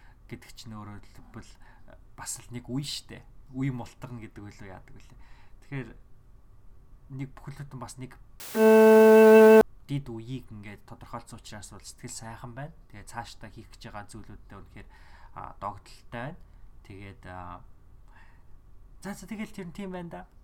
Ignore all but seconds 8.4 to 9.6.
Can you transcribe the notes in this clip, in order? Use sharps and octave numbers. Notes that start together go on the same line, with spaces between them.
A3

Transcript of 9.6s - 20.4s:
дид үеийг ингээд тодорхойлсон учраас бол сэтгэл сайхан байна. Тэгээд цаашдаа хийх гэж байгаа зүйлүүдтэй үнэхээр догдолтой байна. Тэгээд за за тэгэл тэр нь тийм байна да.